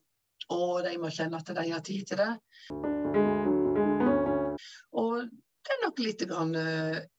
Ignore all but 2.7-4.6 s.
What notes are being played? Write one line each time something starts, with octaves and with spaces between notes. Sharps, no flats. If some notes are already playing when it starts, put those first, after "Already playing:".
Already playing: D2
D3 D4
D2
G#3
D2
D3 F#3
D2
G#3
D3
B3
D2 C#4
D2 C#4